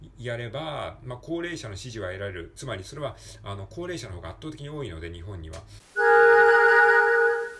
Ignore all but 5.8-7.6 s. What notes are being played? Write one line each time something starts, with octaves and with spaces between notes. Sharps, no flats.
G#4 A#4 F#6 G#6